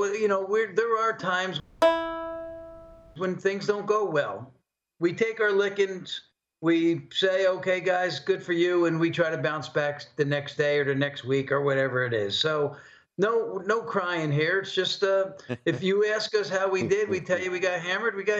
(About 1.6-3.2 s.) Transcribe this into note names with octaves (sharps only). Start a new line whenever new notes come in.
E4